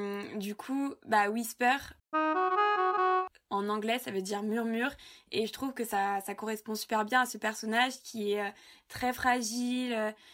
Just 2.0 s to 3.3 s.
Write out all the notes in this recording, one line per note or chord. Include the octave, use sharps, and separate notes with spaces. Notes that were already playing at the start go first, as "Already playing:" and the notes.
D#4
F#4
F#4
G#4
F#4
G#4
F#4